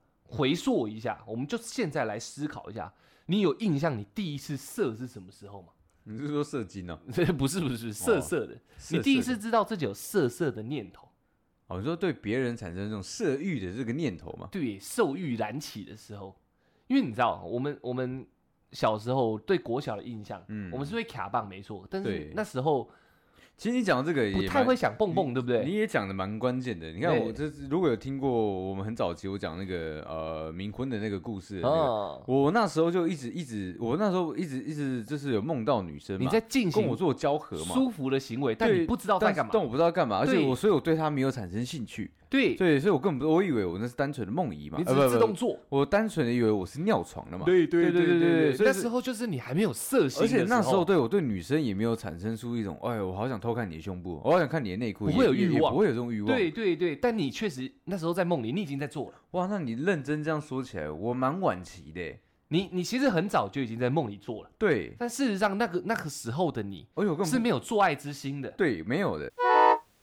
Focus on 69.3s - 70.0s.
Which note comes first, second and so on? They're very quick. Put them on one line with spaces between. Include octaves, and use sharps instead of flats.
B4 F#4 A4 D#4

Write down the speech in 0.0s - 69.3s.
回溯一下，我们就现在来思考一下，你有印象你第一次射是什么时候吗？你是说射精呢？这 不是不是色色的，色你第一次知道自己有色色的念头，哦，你说对别人产生这种色欲的这个念头嘛？对兽欲燃起的时候，因为你知道，我们我们小时候对国小的印象，嗯。我们是会卡棒没错，但是对。那时候其实你讲的这个也不太会想蹦蹦，对不对？你也讲的蛮关键的。你看对我这如果有听过我们很早期我讲那个呃冥婚的那个故事那个，哦，我那时候就一直一直，我那时候一直一直就是有梦到女生嘛，你在进行跟我做交合嘛，舒服的行为，但你不知道在干嘛但但。我不知道干嘛，而且我所以我对她没有产生兴趣，对，对，所以我根本不，我以为我那是单纯的梦遗嘛，你只是自动做。我单纯的以为我是尿床了嘛，对对对对对对那时候就是你还没有色心而且那时候对我对女生也没有产生出一种，哎，我好想偷看你的胸部，我好想看你的内裤，不会有欲望不会有这种欲望。对对对，但你确实那时候在梦里，你已经在做了。哇，那你认真这样说起来，我蛮晚期的耶。你你其实很早就已经在梦里做了，对，但事实上那个那个时候的你哎呦，是没有做爱之心的，对没有的。